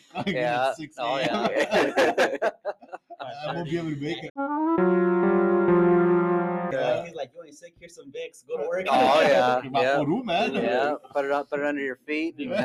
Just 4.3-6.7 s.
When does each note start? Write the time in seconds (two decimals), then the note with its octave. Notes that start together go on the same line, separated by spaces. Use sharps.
4.38 C#4
4.48 D4
4.58 D#4
4.68 E4
4.78 F#3 F4
5.23 G3
5.68 F3